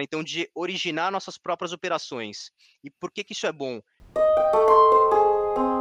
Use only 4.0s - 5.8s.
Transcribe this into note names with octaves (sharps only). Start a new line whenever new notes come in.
D#5
G5
A3
C6
C5
G#4
C4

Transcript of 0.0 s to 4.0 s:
Então, de originar nossas próprias operações. E por que, que isso é bom?